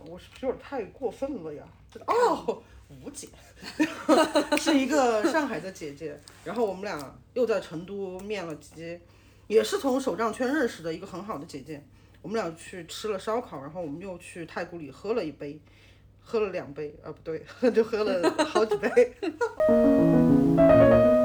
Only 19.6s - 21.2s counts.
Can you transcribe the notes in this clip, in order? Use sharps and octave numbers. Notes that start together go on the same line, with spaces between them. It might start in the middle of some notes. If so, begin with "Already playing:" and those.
Already playing: D#5
A#3
C#4
E3
B3
C#3
E3
C#4 E5
A#2 D#5
C#5
A#3 D#5
B3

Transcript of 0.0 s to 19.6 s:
我是不是有点太过分了呀？哦，吴姐，是一个上海的姐姐。然后我们俩又在成都面了几，也是从手账圈认识的一个很好的姐姐。我们俩去吃了烧烤，然后我们又去太古里喝了一杯，喝了两杯啊，不对，就喝了好几杯。